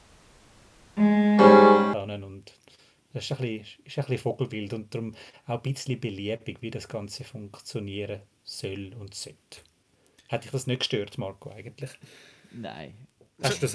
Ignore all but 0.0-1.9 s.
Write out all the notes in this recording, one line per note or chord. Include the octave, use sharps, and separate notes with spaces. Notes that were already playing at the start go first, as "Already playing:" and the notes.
G#3
G#2 G3 C#4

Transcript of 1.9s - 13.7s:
an und das ist ein, bisschen, ist ein bisschen Vogelbild und darum auch ein bisschen beliebig, wie das Ganze funktionieren soll und sollte. Hat dich das nicht gestört, Marco, eigentlich? Nein. Hast du das